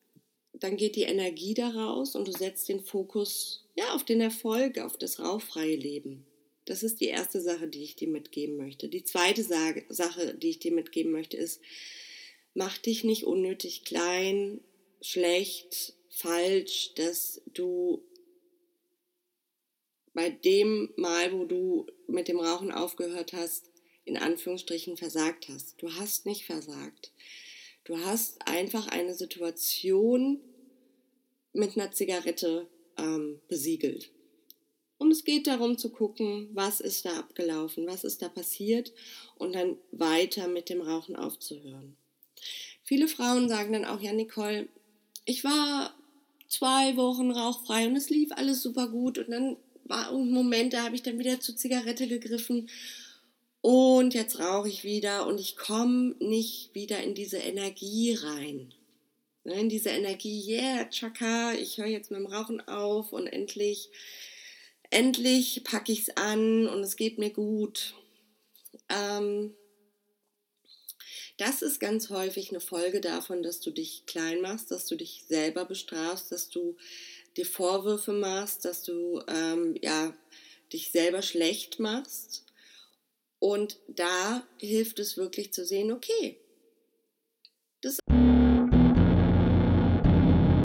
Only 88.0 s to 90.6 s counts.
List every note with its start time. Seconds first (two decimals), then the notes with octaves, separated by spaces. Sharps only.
88.09 C#2 B3
88.71 B1 E3 F3 B3
88.94 F#1 F2 A#2
90.04 F1 E2 G2 C3